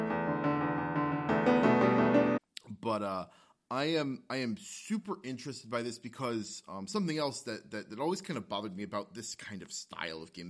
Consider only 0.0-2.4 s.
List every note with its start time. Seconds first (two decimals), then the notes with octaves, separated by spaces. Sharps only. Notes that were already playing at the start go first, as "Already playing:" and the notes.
Already playing: E2 A3
0.10 E2
0.27 D3
0.44 D3
0.61 E2
0.78 E2
0.96 D3
1.12 D3
1.29 E2 A3
1.46 E2 B3
1.63 B2 A3
1.81 B2 G3
1.98 E2 A3
2.14 D4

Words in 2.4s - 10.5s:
but uh, I am I am super interested by this because um, something else that, that that always kind of bothered me about this kind of style of game.